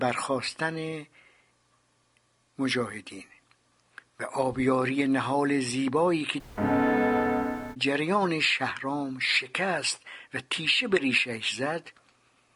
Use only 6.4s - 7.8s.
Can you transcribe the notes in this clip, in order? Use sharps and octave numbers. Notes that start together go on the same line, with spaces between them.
G#2 C#3 B3 A4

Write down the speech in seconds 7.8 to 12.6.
جریان شهرام شکست و تیشه به ریشش زد